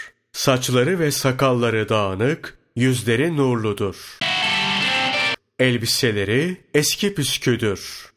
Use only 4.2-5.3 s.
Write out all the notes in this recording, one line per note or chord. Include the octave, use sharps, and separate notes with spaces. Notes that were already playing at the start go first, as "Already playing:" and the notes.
E4 F#4
G3 A4
C4 D4
A#4 D5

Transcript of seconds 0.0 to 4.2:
Saçları ve sakalları dağınık, yüzleri nurludur.